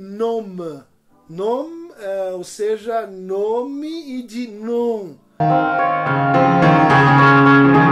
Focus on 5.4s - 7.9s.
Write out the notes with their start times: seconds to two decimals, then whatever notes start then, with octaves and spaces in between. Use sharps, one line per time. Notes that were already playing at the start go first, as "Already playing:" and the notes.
Already playing: D#3 F5
5.50 C4
5.79 C#5
6.06 C#3 F5
6.34 F3 C4
6.62 D#3 C#5
6.90 C#3 G#4
7.08 C#3
7.18 C#4
7.46 C#4
7.64 F3
7.74 D#3 G#4